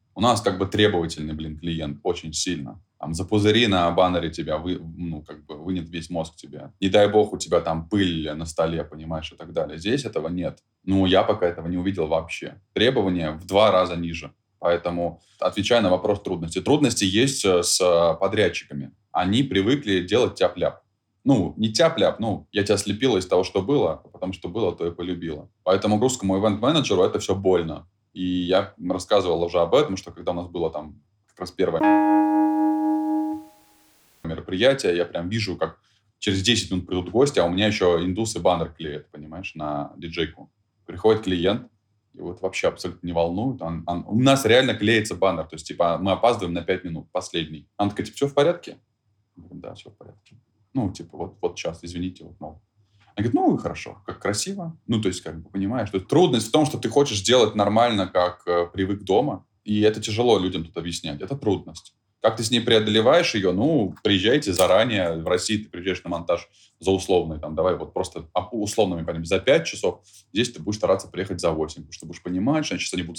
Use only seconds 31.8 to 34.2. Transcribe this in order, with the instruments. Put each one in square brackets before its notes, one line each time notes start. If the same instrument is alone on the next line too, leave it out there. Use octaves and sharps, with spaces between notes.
[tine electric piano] D#4 G#5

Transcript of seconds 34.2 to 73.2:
мероприятие, я прям вижу, как через 10 минут придут гости, а у меня еще индусы баннер клеят, понимаешь, на диджейку. Приходит клиент, Его это вообще абсолютно не волнует. Он, он, у нас реально клеится баннер. То есть, типа, мы опаздываем на 5 минут, последний. Она такая, типа, все в порядке? Да, все в порядке. Ну, типа, вот, вот сейчас, извините, вот, мол. Она говорит, ну, хорошо, как красиво. Ну, то есть, как бы, понимаешь, что трудность в том, что ты хочешь сделать нормально, как э, привык дома, и это тяжело людям тут объяснять. Это трудность. Как ты с ней преодолеваешь ее? Ну, приезжайте заранее. В России ты приезжаешь на монтаж за условный, там, давай вот просто условными пойдем, за 5 часов. Здесь ты будешь стараться приехать за 8, потому что будешь понимать, что сейчас они будут